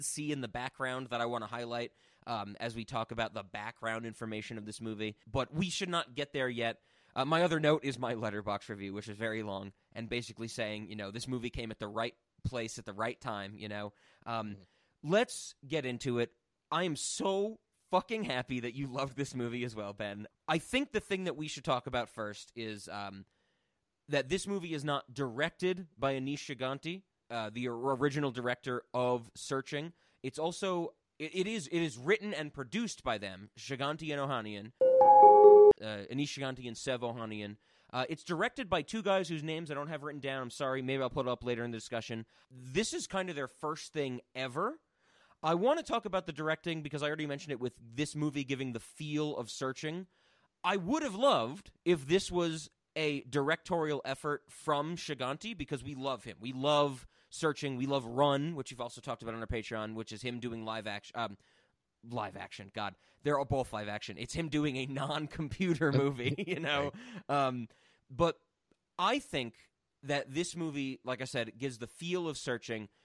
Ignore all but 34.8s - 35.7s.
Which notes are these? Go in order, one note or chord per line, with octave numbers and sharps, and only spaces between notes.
C5
G#5
G#4
G#4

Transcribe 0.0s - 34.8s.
see in the background that I want to highlight um, as we talk about the background information of this movie. But we should not get there yet. Uh, my other note is my Letterboxd review, which is very long and basically saying, you know, this movie came at the right place at the right time. You know, um, let's get into it. I am so fucking happy that you loved this movie as well, Ben. I think the thing that we should talk about first is um, that this movie is not directed by Aneesh Chaganty, uh, the original director of Searching. It's also it, it is it is written and produced by them, Chaganty and Ohanian,